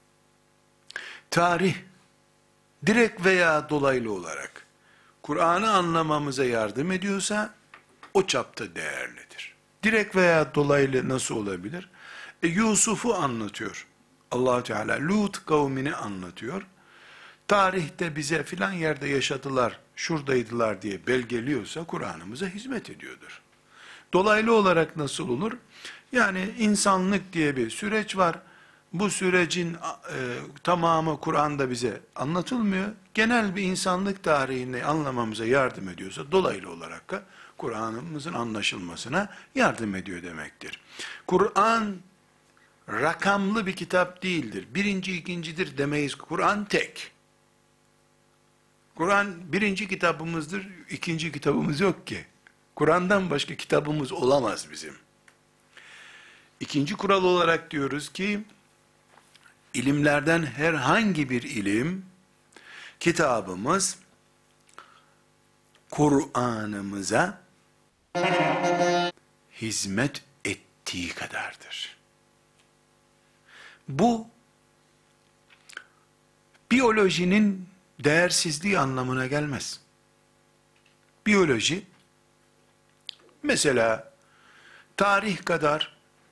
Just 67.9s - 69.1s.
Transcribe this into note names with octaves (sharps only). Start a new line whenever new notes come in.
F3
F#3
F3
D#3
F#2
F3
F3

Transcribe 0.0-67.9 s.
tarih direkt veya dolaylı olarak Kur'an'ı anlamamıza yardım ediyorsa o çapta değerlidir. Direkt veya dolaylı nasıl olabilir? E, Yusuf'u anlatıyor. allah Teala Lut kavmini anlatıyor. Tarihte bize filan yerde yaşadılar, şuradaydılar diye belgeliyorsa Kur'an'ımıza hizmet ediyordur. Dolaylı olarak nasıl olur? Yani insanlık diye bir süreç var. Bu sürecin e, tamamı Kur'an'da bize anlatılmıyor. Genel bir insanlık tarihini anlamamıza yardım ediyorsa dolaylı olarak da Kur'an'ımızın anlaşılmasına yardım ediyor demektir. Kur'an rakamlı bir kitap değildir. Birinci, ikincidir demeyiz. Kur'an tek. Kur'an birinci kitabımızdır, ikinci kitabımız yok ki. Kur'an'dan başka kitabımız olamaz bizim. İkinci kural olarak diyoruz ki, ilimlerden herhangi bir ilim, kitabımız, Kur'an'ımıza